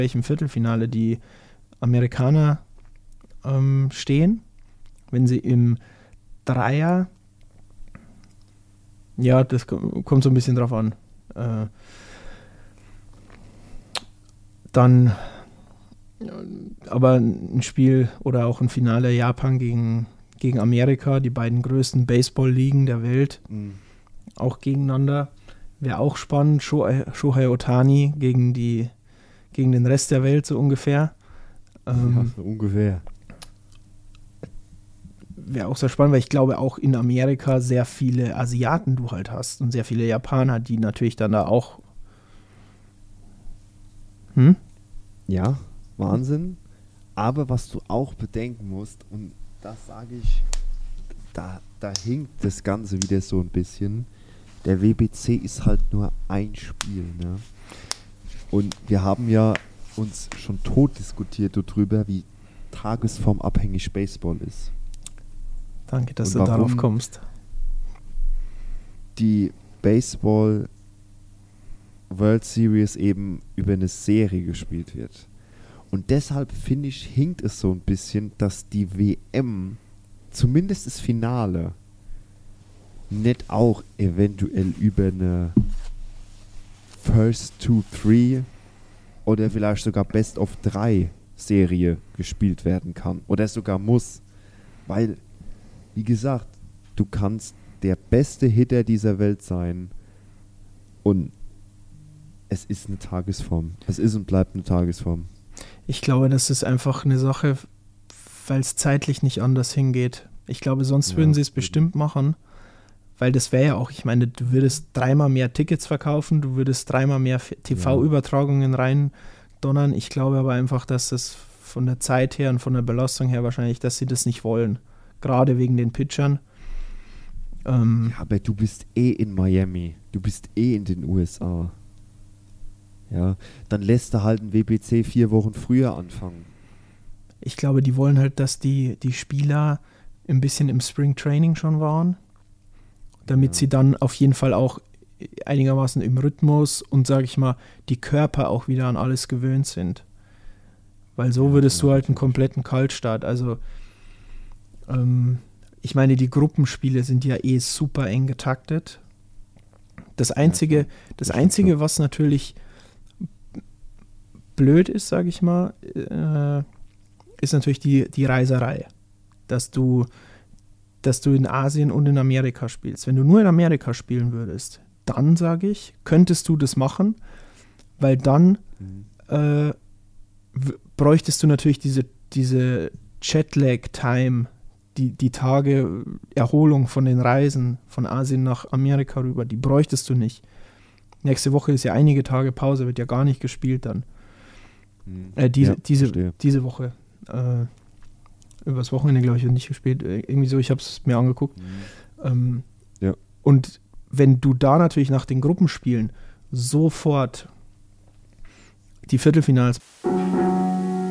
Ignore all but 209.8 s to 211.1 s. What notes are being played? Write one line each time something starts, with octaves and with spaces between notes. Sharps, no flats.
F#3 C#4 F#4
F#3 C#4 F#4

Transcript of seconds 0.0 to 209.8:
welchem Viertelfinale die Amerikaner ähm, stehen. Wenn sie im Dreier, ja, das ko- kommt so ein bisschen drauf an. Äh, dann aber ein Spiel oder auch ein Finale Japan gegen, gegen Amerika, die beiden größten Baseball-Ligen der Welt, Mhm. auch gegeneinander. Wäre auch spannend. Shohei, Shohei Otani gegen, die, gegen den Rest der Welt so ungefähr. Ähm, ja, so ungefähr. wäre auch sehr spannend, weil ich glaube auch in Amerika sehr viele Asiaten du halt hast und sehr viele Japaner, die natürlich dann da auch. Hm? Ja, Wahnsinn. Aber was du auch bedenken musst, und das sage ich, da, da hinkt das Ganze wieder so ein bisschen. Der WBC ist halt nur ein Spiel. Ne? Und wir haben ja uns schon tot diskutiert darüber, wie tagesformabhängig Baseball ist. Danke, dass Und du darauf kommst. Die Baseball World Series eben über eine Serie gespielt wird. Und deshalb finde ich, hinkt es so ein bisschen, dass die WM, zumindest das Finale, nicht auch eventuell über eine First to Three oder vielleicht sogar Best of 3 Serie gespielt werden kann. Oder sogar muss. Weil, wie gesagt, du kannst der beste Hitter dieser Welt sein und es ist eine Tagesform. Es ist und bleibt eine Tagesform. Ich glaube, das ist einfach eine Sache, weil es zeitlich nicht anders hingeht. Ich glaube, sonst Ja, würden sie es bestimmt machen, weil das wäre ja auch, ich meine, du würdest dreimal mehr Tickets verkaufen, du würdest dreimal mehr TV-Übertragungen rein donnern. Ich glaube aber einfach, dass das von der Zeit her und von der Belastung her wahrscheinlich, dass sie das nicht wollen. Gerade wegen den Pitchern. Ähm, Ja, aber du bist eh in Miami. Du bist eh in den USA. Ja, dann lässt du halt ein WBC vier Wochen früher anfangen. ich glaube, die wollen halt, dass die, die Spieler ein bisschen im Spring Training schon waren, damit Ja. sie dann auf jeden Fall auch einigermaßen im Rhythmus und, sage ich mal, die Körper auch wieder an alles gewöhnt sind. Weil so Ja, würdest du ja, halt einen kompletten Kaltstart. Also, ähm, ich meine, die Gruppenspiele sind ja eh super eng getaktet. Das Einzige, das Einzige, was natürlich blöd ist, sage ich mal, äh, ist natürlich die, die Reiserei. Dass du, dass du in Asien und in Amerika spielst. Wenn du nur in Amerika spielen würdest, dann sage ich, könntest du das machen, weil dann Mhm. äh, bräuchtest du natürlich diese, diese Jetlag-Time, die, die Tage Erholung von den Reisen von Asien nach Amerika rüber, die bräuchtest du nicht. Nächste Woche ist ja einige Tage Pause, wird ja gar nicht gespielt dann. Äh, diese, Ja, diese, verstehe. diese Woche. Äh, übers Wochenende, glaube ich, wird nicht gespielt. Äh, Irgendwie so, ich habe es mir angeguckt. Mhm. Ähm, Ja. Und wenn du da natürlich nach den Gruppenspielen sofort die Viertelfinals